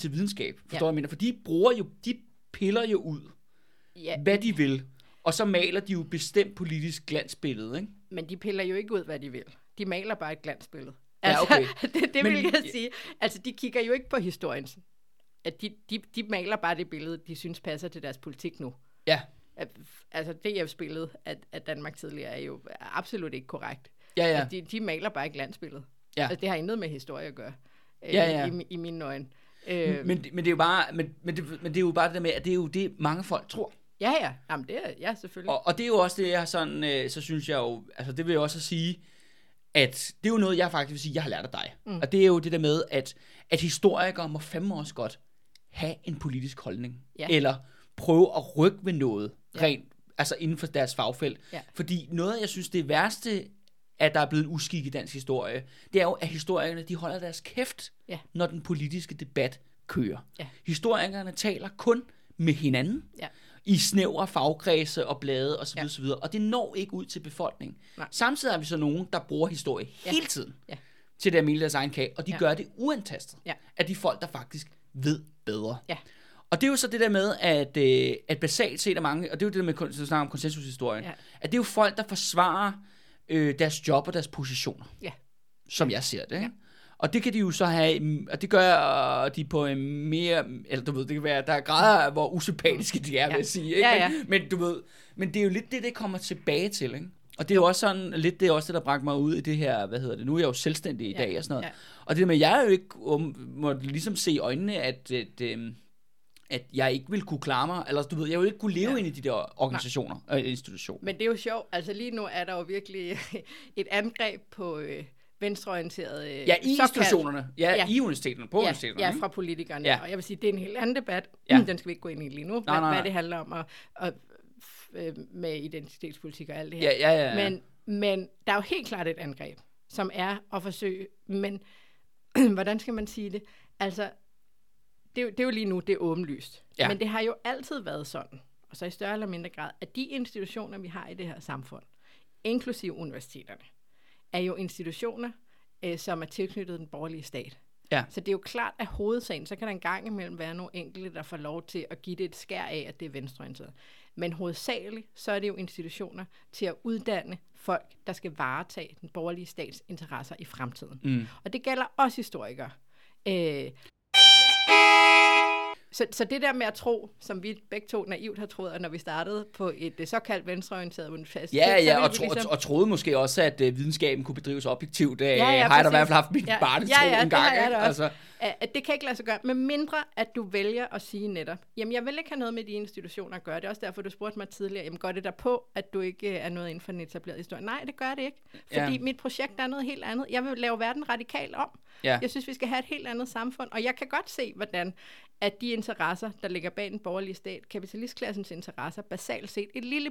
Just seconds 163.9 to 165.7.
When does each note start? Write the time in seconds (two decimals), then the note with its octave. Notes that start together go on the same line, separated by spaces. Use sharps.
164.14 G5
164.68 E4 G#4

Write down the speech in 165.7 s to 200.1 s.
så, så det der med at tro, som vi begge to naivt har troet, når vi startede på et øh, såkaldt venstreorienteret universitet, Ja, ja, og, tro, ligesom... og troede måske også, at uh, videnskaben kunne bedrives objektivt. Uh, ja, ja, har jeg da i hvert fald haft mit Ja, barn ja, ja, en det gang. har jeg ikke? Altså, at det kan ikke lade sig gøre, med mindre at du vælger at sige netop, jamen jeg vil ikke have noget med de institutioner at gøre. Det er også derfor, du spurgte mig tidligere, jamen går det der på, at du ikke øh, er noget inden for den etablerede historie? Nej, det gør det ikke. Fordi ja. mit projekt er noget helt andet. Jeg vil lave verden radikalt om. Ja. Jeg synes, vi skal have et helt andet samfund, og jeg kan godt se, hvordan at de interesser, der ligger bag den borgerlige stat, kapitalistklassens interesser, basalt set, et lille